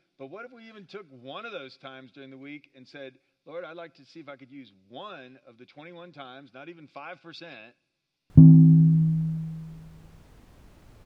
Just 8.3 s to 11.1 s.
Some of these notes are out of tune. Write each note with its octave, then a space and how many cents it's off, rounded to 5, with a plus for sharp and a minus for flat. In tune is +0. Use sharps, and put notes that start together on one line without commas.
E3 -45 C4 +0